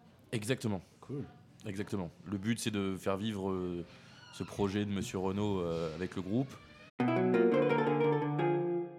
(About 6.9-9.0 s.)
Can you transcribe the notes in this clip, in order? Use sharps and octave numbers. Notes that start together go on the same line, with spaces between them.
B2
E4
F#3
A#3 F4
D3 C5
B4
A#3 A#4
A4
D3 G#4
D3 A#4
A4
D3
F3 G#4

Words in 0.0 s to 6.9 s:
Exactement, Cool. exactement. Le but c'est de faire vivre euh, ce projet de Monsieur Renault euh, avec le groupe,